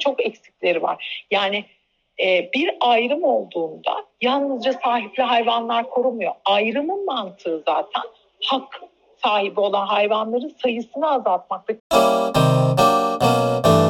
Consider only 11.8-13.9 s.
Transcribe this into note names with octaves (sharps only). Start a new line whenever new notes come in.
G3 A#3 C#4 E4
C3 D#3 G3 C4
F#3 A#3 D4 G4
B2 F#3 A#3 C#4
G2 E3 A3 D4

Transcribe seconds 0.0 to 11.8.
çok eksikleri var. Yani e, bir ayrım olduğunda yalnızca sahipli hayvanlar korumuyor. Ayrımın mantığı zaten hak sahibi olan hayvanların sayısını azaltmak ve